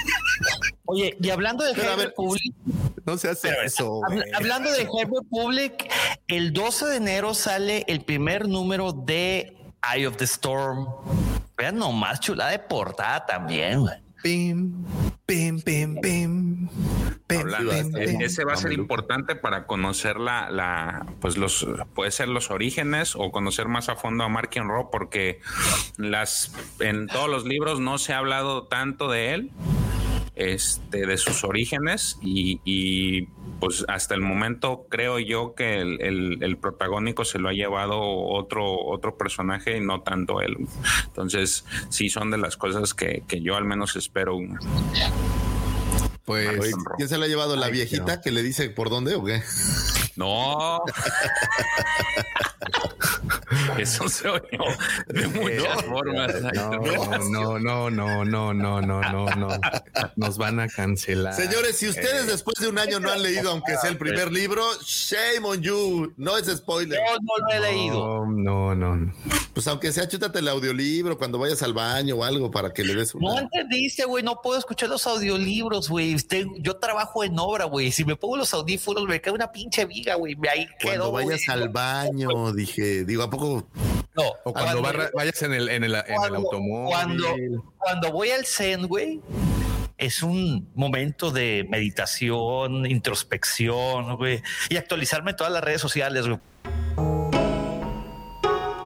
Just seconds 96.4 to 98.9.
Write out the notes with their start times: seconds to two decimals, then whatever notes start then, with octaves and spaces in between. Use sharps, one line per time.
96.65 D#2 A2
96.98 D#3 A4 G#5
97.33 G#1 G#3 C#4 E4 B4
97.82 F1 A#5
98.44 F#4 G#4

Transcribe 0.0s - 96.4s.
Oye, y hablando de High Republic, no se hace eso. hablando de High Republic, el 12 de enero sale el primer número de Eye of the Storm. Vean nomás chulada de portada también. güey. Pim, pim, pim, pim. pim, Hablando, pim, pim. ese va a ser importante para conocer la, la, pues los, puede ser los orígenes o conocer más a fondo a Mark Ro, porque las, en todos los libros no se ha hablado tanto de él, este, de sus orígenes y, y, pues hasta el momento creo yo que el, el- el protagónico se lo ha llevado otro, otro personaje y no tanto él. Entonces, sí son de las cosas que, que yo al menos espero. Pues ¿Quién se la ha llevado? ¿La viejita que le dice por dónde o qué? No. Eso se oyó de muchas eh, formas. Eh, no, no, no, no, no, no, no, no. no Nos van a cancelar. Señores, si ustedes eh, después de un año no han leído, aunque sea el primer libro, shame on you. No es spoiler. Yo no lo he leído. No, no, no. Pues aunque sea, chútate el audiolibro cuando vayas al baño o algo para que le des un. No entendiste, güey. No puedo escuchar los audiolibros, güey. Yo trabajo en obra, güey. Si me pongo los audífonos, me cae una pinche viga, güey. me Ahí quedó. Cuando vayas al baño, dije, digo, ¿a poco no, O cuando vayas en el, en el, en el cuando- automóvil. Cuando, cuando voy al Zen, güey, es un momento de meditación, introspección, güey, y actualizarme en todas las redes sociales, güey,